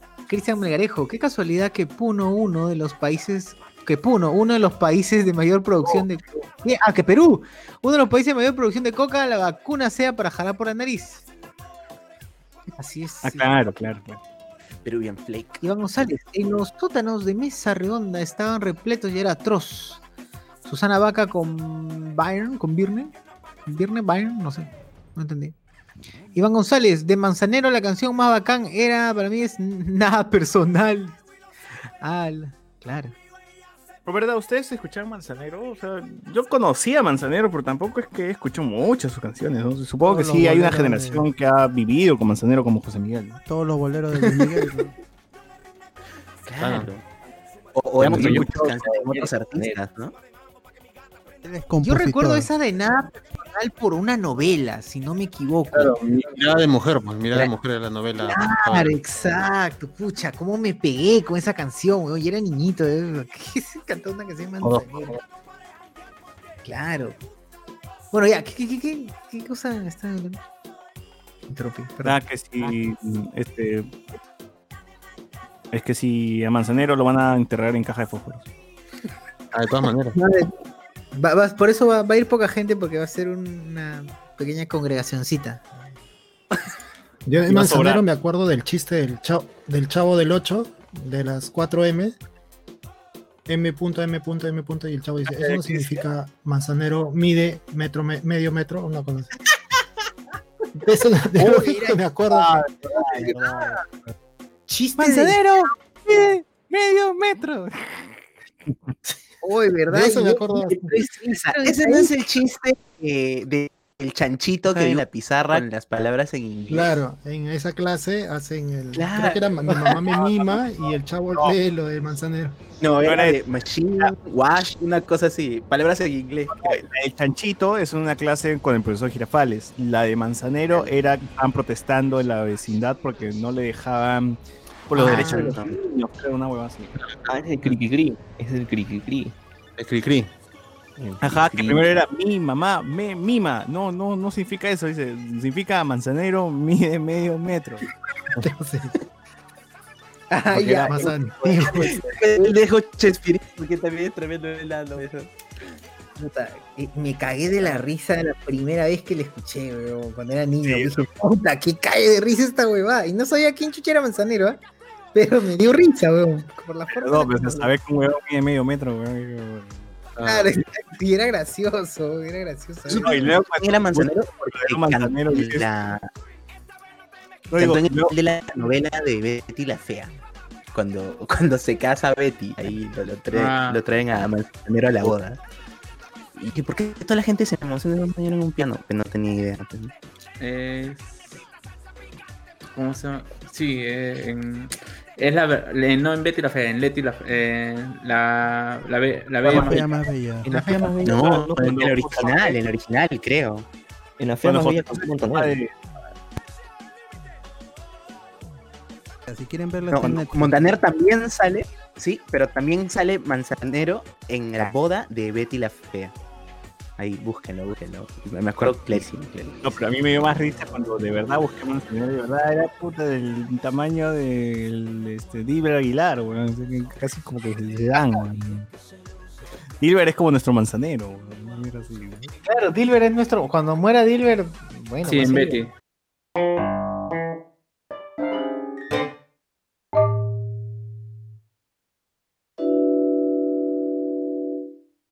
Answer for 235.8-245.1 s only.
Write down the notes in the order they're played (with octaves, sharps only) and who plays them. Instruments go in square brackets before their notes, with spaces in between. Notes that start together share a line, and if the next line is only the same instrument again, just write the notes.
[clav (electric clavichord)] F3
G1
E3
[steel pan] D5
[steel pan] D4 F5 [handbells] D#4 C5 E5
[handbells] C#4 G4 G#4 [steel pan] B5
[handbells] A6 A#6
[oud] D3 C4
[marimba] A2 D#5 D6
[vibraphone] D4 E4 F#4 B4 D5 E5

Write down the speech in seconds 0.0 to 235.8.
Cristian Melgarejo, qué casualidad que Puno, uno de los países, que Puno, uno de los países de mayor producción de ¿Qué? Ah, que Perú, uno de los países de mayor producción de coca, la vacuna sea para jalar por la nariz. Así es. Ah, claro, claro, claro. Peruvian Flake. Iván González, en los sótanos de Mesa Redonda estaban repletos y era atroz. Susana Vaca con Byron, con Birne. Birne, Byron, no sé, no entendí. Iván González, de Manzanero la canción más bacán era, para mí es nada personal. La- claro. Por verdad, ¿ustedes escuchaban Manzanero? O sea, yo conocía a Manzanero, pero tampoco es que escucho muchas sus canciones. ¿no? Supongo que sí hay una generación que ha vivido con Manzanero como José Miguel. ¿no? Todos los boleros de Luis Miguel. ¿no? Claro. O, hemos escuchado otros artistas, ¿no? Yo recuerdo esa de nada personal por una novela, si no me equivoco. Claro, mirada de mujer, pues mirada de mujer de la novela. Claro, exacto. Pucha, cómo me pegué con esa canción, weón. Yo era niñito, ¿eh? ¿Qué se cantó una canción de Manzanero? Claro. Bueno, ya, ¿qué, qué, qué, qué, qué cosa está hablando? Ah, que si. Este. Es que si a Manzanero lo van a enterrar en caja de fósforos. Ah, de todas maneras. Va- va- por eso va, va a ir poca gente porque va a ser un- una pequeña congregacioncita. Yo en Manzanero me acuerdo del chiste del chavo del, chavo del 8, de las 4M. M punto, M punto, M punto, y el chavo dice, eso no significa Manzanero mide metro, me- medio metro, una cosa así. Eso de me acuerdo. Chiste ¡Manzanero! ¡Mide medio metro! Uy, ¿verdad? De eso me acuerdo. Ese no es el chiste eh, de el chanchito que Ay, ve en no. la pizarra con las palabras en inglés. Claro, en esa clase hacen el. Claro. Creo que era mi mamá me mima y el chavo lee lo del manzanero. No, era de machine, wash, una cosa así. Palabras en inglés. El chanchito es una clase con el profesor Girafales. La de Manzanero era que estaban protestando en la vecindad porque no le dejaban por los Ah, derechos de los niños, creo, una hueva así. Ah, es el criquicri. Es el criquicri. El cri Ajá, que primero era mi mamá, me mima. No, no, no significa eso, dice. Significa manzanero mide medio metro. Ah, Porque ya. más El dejo Chespirito, porque también es tremendo helado eso. Puta, eh, me cagué de la risa la primera vez que le escuché, weón, cuando era niño. Dije, puta, que cae de risa esta huevada. Y no sabía quién chucha era Manzanero, ¿ah? Pero me dio risa, weón. Por la forma. No, pero se sabe que un huevón mide medio metro, weón. Claro, y era gracioso, era gracioso. No, y luego cuando- Era Manzanero porque Manzanero la, No, digo, en el luego- de la novela de Betty la Fea. Cuando, cuando se casa Betty, ahí lo, lo traen, Ah. lo traen a Manzanero a la boda. ¿Y que por qué toda la gente se emociona de un señor en un piano? Que no tenía idea. pues, ¿no? Es. ¿Cómo se llama? Sí, eh, en- es la. le- No en Betty la Fea, en Letty la. eh, la. La, be- la Bella La más fea Bella. más bella. En la fea más bella. No, no, en el original, en el original, creo. En la fea más bella José- con Montaner. Si quieren verla No. Montaner también sale, sí, pero también sale Manzanero en la boda de Betty la Fea. Ahí, búsquenlo, búsquenlo. Me acuerdo clarísimo. clarísimo. No, pero a mí me dio más risa cuando de verdad busqué Manzanero, de verdad era puta del tamaño del este, Dilber Aguilar, weón. o sea, que Casi como que se dan, weón. Dilber es como nuestro manzanero, así, weón. Claro, Dilber es nuestro. Cuando muera Dilber, bueno. Sí, en Betty.